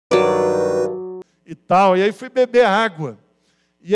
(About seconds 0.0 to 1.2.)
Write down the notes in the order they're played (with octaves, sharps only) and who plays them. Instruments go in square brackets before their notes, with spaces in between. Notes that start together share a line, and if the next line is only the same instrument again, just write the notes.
[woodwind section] G2 D#3 [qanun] F#3 D5 [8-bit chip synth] F#4 B4